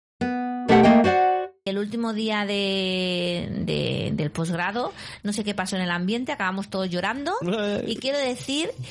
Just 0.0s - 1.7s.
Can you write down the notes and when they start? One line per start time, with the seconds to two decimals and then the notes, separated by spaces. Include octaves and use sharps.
0.21 B3
0.68 B2 A3 G4 B4 D#5 F#5
0.83 A3 A#3 D#5 G5
1.04 F#4 C5 D5 F#5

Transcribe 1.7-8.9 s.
el último día de, de- del posgrado no sé qué pasó en el ambiente acabamos todos llorando y quiero decir